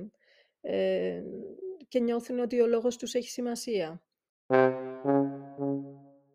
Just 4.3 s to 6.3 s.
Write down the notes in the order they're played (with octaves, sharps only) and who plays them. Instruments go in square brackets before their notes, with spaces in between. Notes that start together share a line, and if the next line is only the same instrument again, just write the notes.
[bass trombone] C3
C#3
C#3